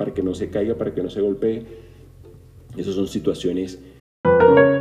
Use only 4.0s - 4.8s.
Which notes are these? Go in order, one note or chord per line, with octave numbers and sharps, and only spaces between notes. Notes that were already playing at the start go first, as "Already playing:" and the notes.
F2 B4
A#4
C#3
C#5